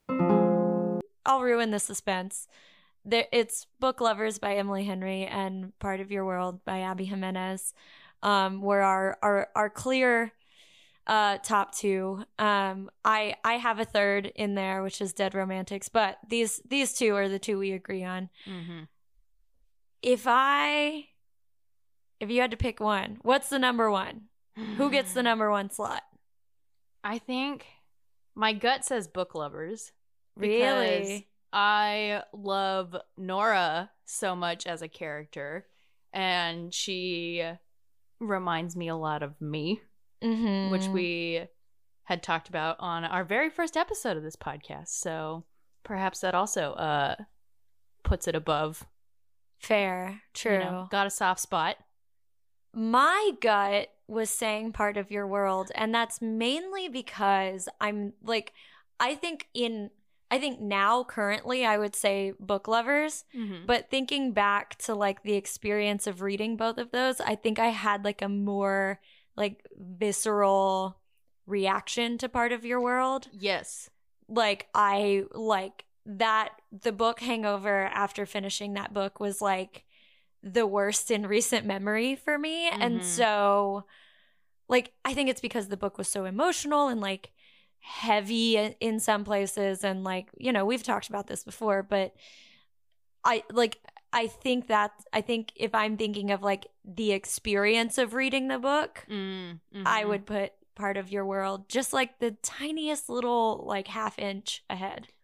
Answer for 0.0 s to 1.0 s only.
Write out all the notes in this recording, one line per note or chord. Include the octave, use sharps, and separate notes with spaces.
C4
F3
G#3